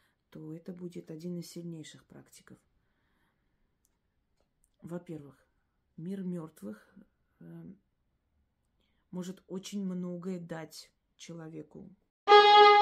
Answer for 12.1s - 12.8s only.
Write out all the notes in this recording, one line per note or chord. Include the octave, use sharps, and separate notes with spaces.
G#4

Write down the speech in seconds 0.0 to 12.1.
то это будет один из сильнейших практиков. Во-первых, мир мертвых э, может очень многое дать человеку